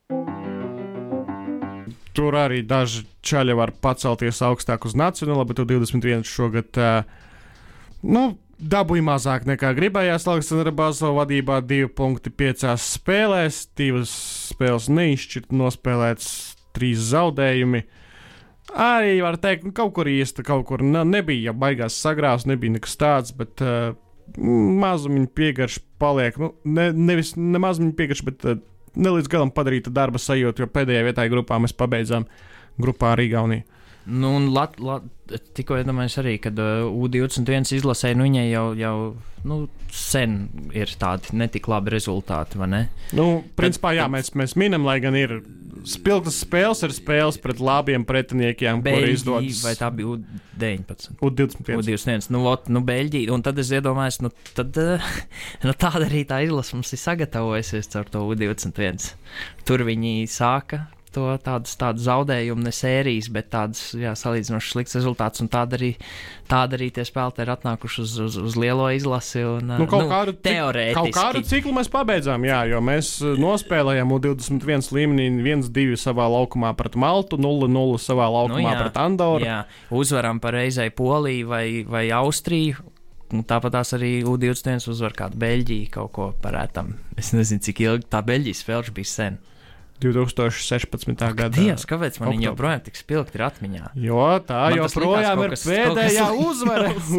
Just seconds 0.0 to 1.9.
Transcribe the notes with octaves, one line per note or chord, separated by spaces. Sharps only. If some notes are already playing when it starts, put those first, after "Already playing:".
E3 C4
G2
G3 B3
B2
G3
B2
G2 C4
G2
B3 D4
G2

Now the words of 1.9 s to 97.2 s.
Tur arī daži čaļi var pacelties augstāk uz nacionālo, bet U21 šogad uh, nu, dabūja mazāk nekā gribējās. Aleksandra Bazo vadībā divi punkti piecās spēlēs, divas spēles neizšķirt, nospēlēts trīs zaudējumi. Arī var teikt, nu, kaut kur īsta, kaut kur ne, nebija, ja baigās sagrāvs, nebija nekas tāds, bet uh, mazumiņa piegarša paliek. Nu, ne, nevis ne mazumiņa piegarša, bet uh, ne līdz galam padarīta darba sajūta, jo pēdējā vietā grupā mēs pabeidzām grupā ar Igauniju. Nu, un Lat, Lat, tikko iedomājos arī, kad uh, U21 izlasē, nu viņai jau, jau nu, sen ir tādi netik labi rezultāti, vai ne? Nu, principā, jā, tad- mēs, mēs minam, lai gan ir spilgtas spēles, ir spēles pret labiem pretiniekiem, kuri izdodas vai tā bija U19? U21. U21, nu, ot, nu, Beļģija, un tad es iedomājos, nu, tad, uh, nu, tāda arī tā izlase mums ir sagatavojusies caur to U21. Tur viņi sāka to tādas, tādas zaudējumu, ne sērijas, bet tādas, salīdzinoši slikts rezultāts, un tāda arī, tāda arī tie spēlētāji ir atnākuši uz, uz, uz lielo izlasi, un, Nu, kaut, kādu, cik- teorētiski. kaut kādu ciklu mēs pabeidzām, jā, jo mēs uh, nospēlējām U21 līmenī 1-2 savā laukumā pret Maltu, 0-0 savā laukumā Nu, jā, pret Andoru. Jā, uzvaram par reizei Poliju vai, vai Austriju. Un Tāpat tās arī U21 uzvar kādu Beļģiju kaut ko parētam. Es nezinu, cik ilgi tā Beļģijas spēle bija sen. 2016. gadā. Dievs, kāpēc man viņa joprojām tik spilgti ir atmiņā? Jo tā Man joprojām ir pēdējā uzvara